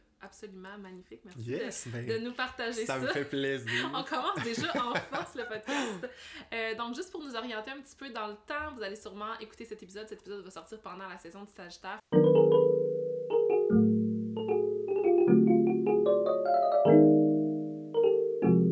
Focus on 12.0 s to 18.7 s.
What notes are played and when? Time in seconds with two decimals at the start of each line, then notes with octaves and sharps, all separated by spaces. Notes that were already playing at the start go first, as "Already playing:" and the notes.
12.12 D#3 F#3 B3 D4 A#4
12.24 B4
12.35 G#4 A#4
12.52 A4 B4
13.30 G#4 A#4
13.50 F#4 G#4
13.70 A2 F#3 A3
14.37 A4
14.48 F#4 G#4
14.88 G4
14.96 G#4
15.04 F4 G4
15.18 G4
15.27 D3 F#3 A3 C4 F#4
15.47 F4
15.67 F#4
15.86 F#4 G#4
16.06 C5 D5
16.26 C#5 D#5
16.45 F5
16.54 E5
16.62 D#5
16.72 D5 E5
16.85 D#3 G#3 B3 D#4 G#4 A#4
17.94 A#4
18.03 G4 A4
18.42 C3 F3 G#3 C4 F#4 G#4